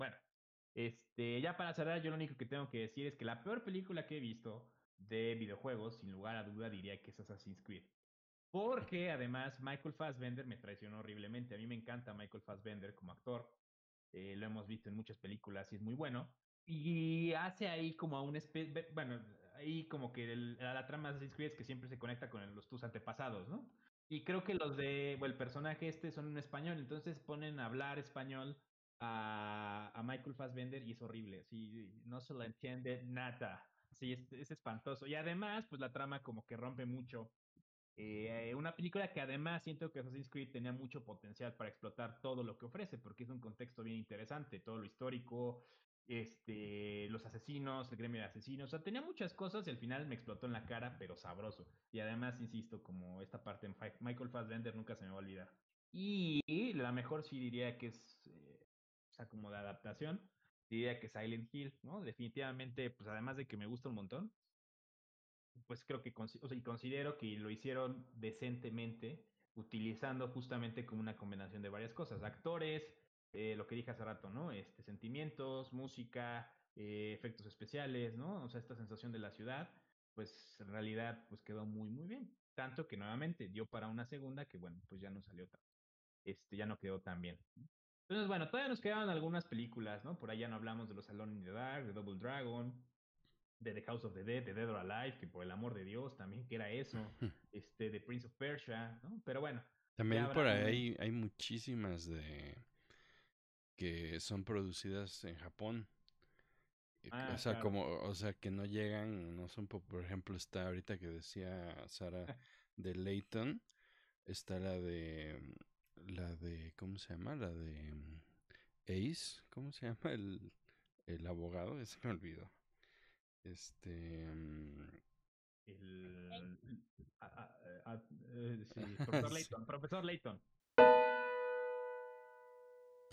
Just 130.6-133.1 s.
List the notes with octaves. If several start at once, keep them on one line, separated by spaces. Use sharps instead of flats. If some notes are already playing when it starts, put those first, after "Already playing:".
B4 D#5 A5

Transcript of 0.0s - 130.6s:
Bueno, este, ya para cerrar, yo lo único que tengo que decir es que la peor película que he visto de videojuegos, sin lugar a duda, diría que es Assassin's Creed. Porque además Michael Fassbender me traicionó horriblemente. A mí me encanta Michael Fassbender como actor. Eh, lo hemos visto en muchas películas y es muy bueno. Y hace ahí como a un especie, bueno, ahí como que la trama de Assassin's Creed es que siempre se conecta con los tus antepasados, ¿no? Y creo que los de, el personaje este son en español, entonces ponen a hablar español a, a Michael Fassbender y es horrible, sí, no se lo entiende nada, sí, es, es espantoso. Y además, pues la trama como que rompe mucho. Eh, una película que además siento que Assassin's Creed tenía mucho potencial para explotar todo lo que ofrece, porque es un contexto bien interesante, todo lo histórico, este, los asesinos, el gremio de asesinos, o sea, tenía muchas cosas y al final me explotó en la cara, pero sabroso. Y además, insisto, como esta parte en Michael Fassbender nunca se me va a olvidar. Y la mejor sí diría que es, eh, o sea, como de adaptación, diría que Silent Hill, ¿no? Definitivamente, pues además de que me gusta un montón, pues creo que, y considero que lo hicieron decentemente, utilizando justamente como una combinación de varias cosas, actores, eh, lo que dije hace rato, ¿no? Este, sentimientos, música, eh, efectos especiales, ¿no? O sea, esta sensación de la ciudad, pues en realidad pues quedó muy, muy bien. Tanto que nuevamente dio para una segunda que, bueno, pues ya no salió otra. este, ya no quedó tan bien. Entonces, bueno, todavía nos quedaban algunas películas, ¿no? Por ya no hablamos de Los Alone in the Dark, de Double Dragon, de The House of the Dead, de Dead or Alive, que por el amor de Dios también, que era eso, este, de Prince of Persia, ¿no? Pero bueno. También por ahí hay, hay muchísimas de que son producidas en Japón. Ah, o sea, como, o sea, que no llegan, no son, por ejemplo, está ahorita que decía Sara de Layton, está la de, la de, ¿cómo se llama? La de mm, Ace, ¿cómo se llama? El, el abogado, ese me olvidó. Este... El, sí, profesor Layton, profesor Layton.